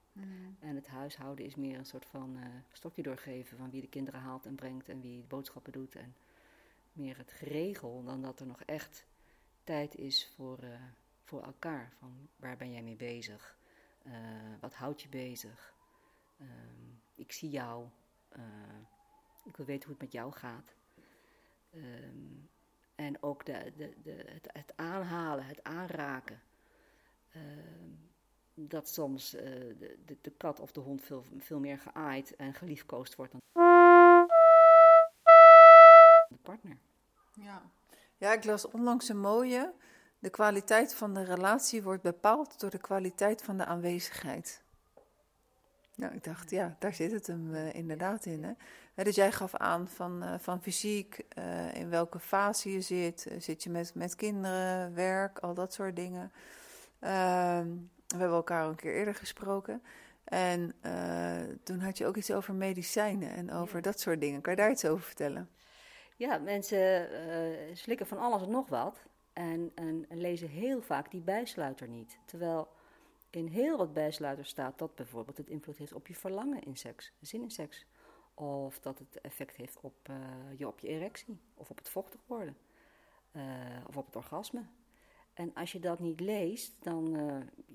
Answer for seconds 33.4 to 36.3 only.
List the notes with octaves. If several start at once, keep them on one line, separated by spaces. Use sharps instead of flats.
F4
E5
E5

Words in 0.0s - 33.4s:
Mm. En het huishouden is meer een soort van uh, stokje doorgeven van wie de kinderen haalt en brengt en wie de boodschappen doet. En meer het geregel dan dat er nog echt tijd is voor, uh, voor elkaar. Van waar ben jij mee bezig? Uh, wat houdt je bezig? Uh, ik zie jou. Uh, ik wil weten hoe het met jou gaat. Um, en ook de, de, de, het, het, aanhalen, het aanraken. Ehm, dat soms eh, de, de, de, kat of de hond veel, veel meer geaaid en geliefkoosd wordt dan